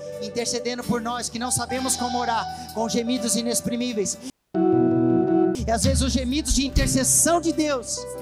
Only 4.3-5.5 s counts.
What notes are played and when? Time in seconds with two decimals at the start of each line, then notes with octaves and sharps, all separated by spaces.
4.55 F#3 E4 F#4
4.72 B2
4.91 B2
5.10 F#3
5.27 F#3 E4 F#4